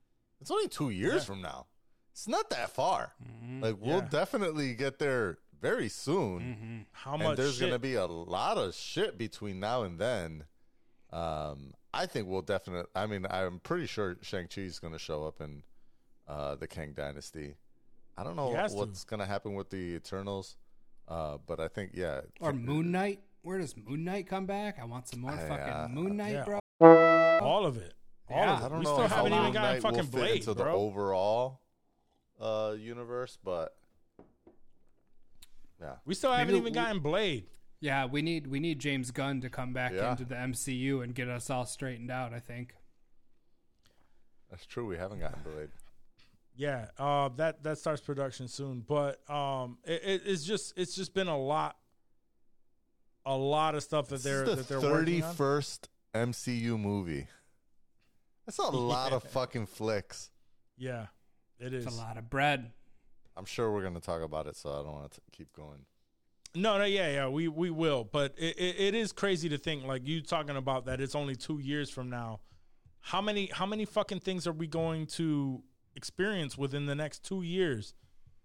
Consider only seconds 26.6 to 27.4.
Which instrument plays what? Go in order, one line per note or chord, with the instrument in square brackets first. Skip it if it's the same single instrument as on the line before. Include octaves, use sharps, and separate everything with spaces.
[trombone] E3 [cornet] E5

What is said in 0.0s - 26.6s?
It's only two years from now. It's not that far. Like, we'll Yeah. definitely get there very soon. how And much there's going to be a lot of shit between now and then. Um, I think we'll definitely, I mean, I'm pretty sure Shang-Chi is going to show up in uh, the Kang Dynasty. I don't know He has to. what's going to happen with the Eternals. Uh, but I think, yeah. or Moon Knight. Where does Moon Knight come back? I want some more Yeah. fucking Moon Knight, yeah, bro.